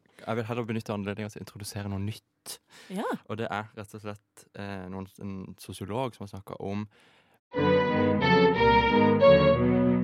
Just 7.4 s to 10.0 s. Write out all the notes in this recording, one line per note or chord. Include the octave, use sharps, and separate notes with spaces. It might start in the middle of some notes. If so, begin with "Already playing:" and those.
F#2 D3 F#3 B3 B4
G2 D#3 G#3 B3
F2 C#3 F#3 A4
C2 A#2 G3 A#4
G#2 D#3 G#3 B3
D#2 D3 F#3 A#3 C#5
B2 F#3 B3